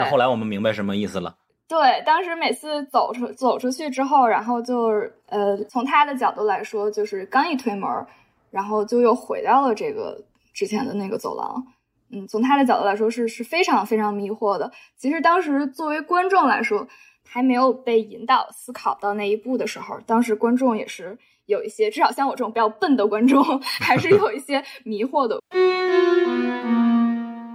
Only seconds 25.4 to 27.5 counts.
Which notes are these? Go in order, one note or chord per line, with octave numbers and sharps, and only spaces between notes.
F#4
F4
B3
A#3